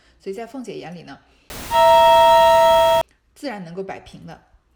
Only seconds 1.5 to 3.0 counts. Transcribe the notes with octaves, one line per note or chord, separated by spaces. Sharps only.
E5 A#5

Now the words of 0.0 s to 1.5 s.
所以在凤姐眼里呢，